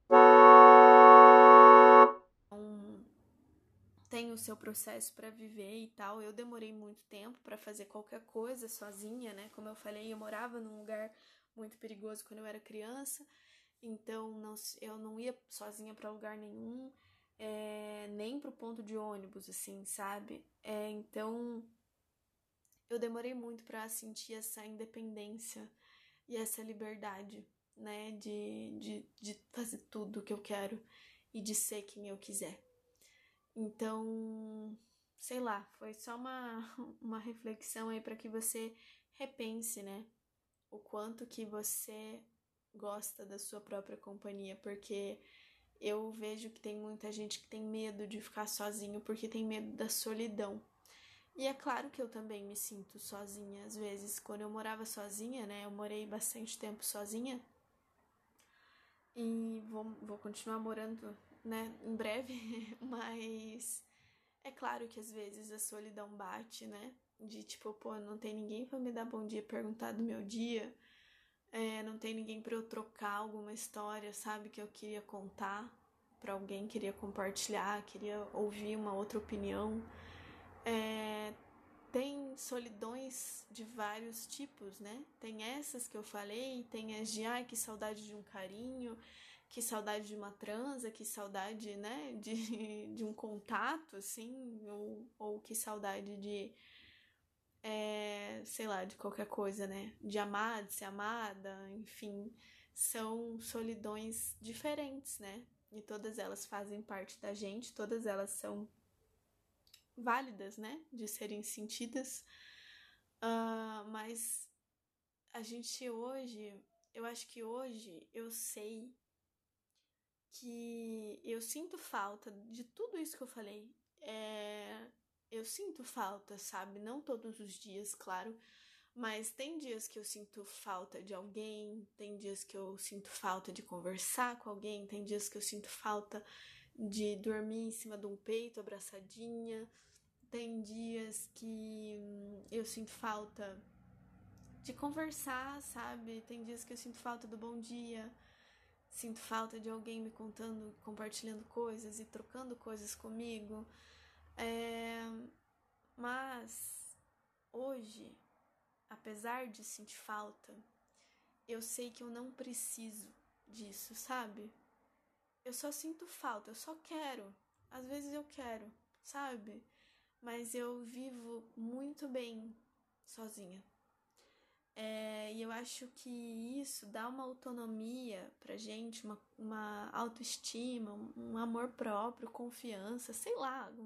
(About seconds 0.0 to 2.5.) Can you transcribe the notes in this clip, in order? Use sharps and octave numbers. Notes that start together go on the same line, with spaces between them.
B3 F#4 A4 C#5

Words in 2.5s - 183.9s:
um tem o seu processo para viver e tal. Eu demorei muito tempo para fazer qualquer coisa sozinha, né? Como eu falei, eu morava num lugar muito perigoso quando eu era criança, então não, eu não ia sozinha para lugar nenhum, é, nem pro ponto de ônibus, assim, sabe? É, então eu demorei muito para sentir essa independência e essa liberdade, né? De, de, de fazer tudo o que eu quero e de ser quem eu quiser. Então, sei lá, foi só uma, uma reflexão aí para que você repense, né? O quanto que você gosta da sua própria companhia, porque eu vejo que tem muita gente que tem medo de ficar sozinho porque tem medo da solidão. E é claro que eu também me sinto sozinha às vezes. Quando eu morava sozinha, né? Eu morei bastante tempo sozinha. E vou, vou continuar morando né, em breve, mas é claro que às vezes a solidão bate, né? De tipo, pô, não tem ninguém para me dar bom dia, perguntar do meu dia, é, não tem ninguém para eu trocar alguma história, sabe, que eu queria contar para alguém, queria compartilhar, queria ouvir uma outra opinião. É, tem solidões de vários tipos, né? Tem essas que eu falei, tem as de ai, que saudade de um carinho, que saudade de uma transa, que saudade, né, de, de um contato, assim, ou, ou que saudade de, é, sei lá, de qualquer coisa, né, de amar, de ser amada, enfim, são solidões diferentes, né, e todas elas fazem parte da gente, todas elas são válidas, né, de serem sentidas, uh, mas a gente hoje, eu acho que hoje eu sei que eu sinto falta de tudo isso que eu falei. É, eu sinto falta, sabe? Não todos os dias, claro, mas tem dias que eu sinto falta de alguém, tem dias que eu sinto falta de conversar com alguém, tem dias que eu sinto falta de dormir em cima de um peito abraçadinha, tem dias que eu sinto falta de conversar, sabe? Tem dias que eu sinto falta do bom dia. Sinto falta de alguém me contando, compartilhando coisas e trocando coisas comigo. É... Mas hoje, apesar de sentir falta, eu sei que eu não preciso disso, sabe? Eu só sinto falta, eu só quero. Às vezes eu quero, sabe? Mas eu vivo muito bem sozinha. É, e eu acho que isso dá uma autonomia pra gente, uma, uma autoestima, um amor próprio, confiança, sei lá